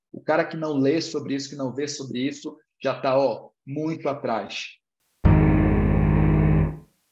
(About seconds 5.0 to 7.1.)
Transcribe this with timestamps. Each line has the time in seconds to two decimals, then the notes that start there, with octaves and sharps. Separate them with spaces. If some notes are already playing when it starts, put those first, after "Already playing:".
5.25 G#1 F2 G#2 D#3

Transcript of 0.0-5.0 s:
O cara que não lê sobre isso, que não vê sobre isso, já está muito atrás.